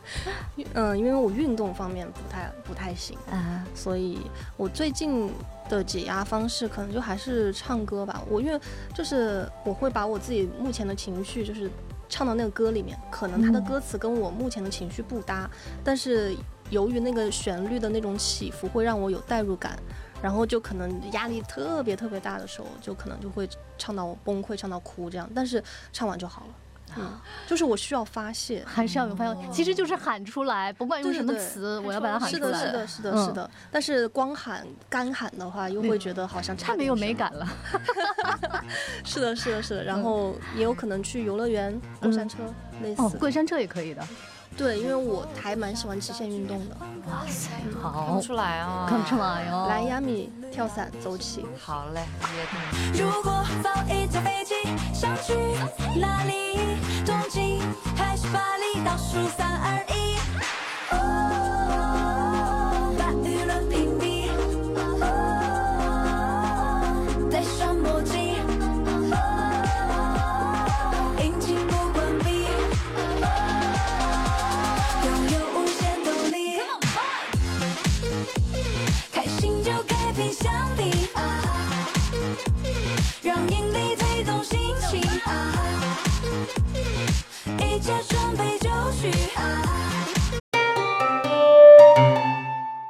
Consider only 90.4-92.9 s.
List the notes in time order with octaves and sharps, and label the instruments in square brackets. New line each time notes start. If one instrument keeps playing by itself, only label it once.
[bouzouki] A#4
G4
C4
D4
A#5
C3
A5